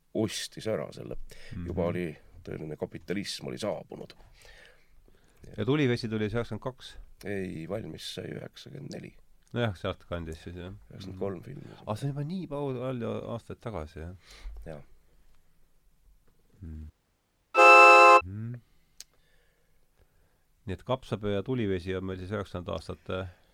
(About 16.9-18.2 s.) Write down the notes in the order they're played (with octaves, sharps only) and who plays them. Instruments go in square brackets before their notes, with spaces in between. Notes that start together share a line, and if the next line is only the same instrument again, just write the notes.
[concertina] F4 G#4 C5 [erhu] E6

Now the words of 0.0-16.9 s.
ostis ära selle mm. -hmm. juba oli tõeline kapitalism oli saabunud. ja Tulivesi tuli siis üheksakümmend kaks? ei, valmis sai üheksakümmend neli. nojah, sealtkandis siis jah. üheksakümmend kolm filmi. ah, see on juba nii palju aastaid tagasi, jah? jah mm.